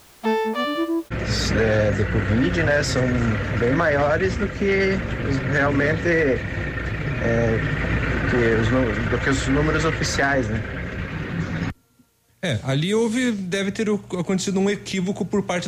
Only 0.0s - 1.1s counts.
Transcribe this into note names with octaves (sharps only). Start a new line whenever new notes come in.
A3 A4
A3
B3 D5
D4
E4
E4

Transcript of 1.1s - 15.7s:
é, de Covid, né, são bem maiores do que realmente é, que os, do que os números oficiais, né? É, ali houve, deve ter acontecido um equívoco por parte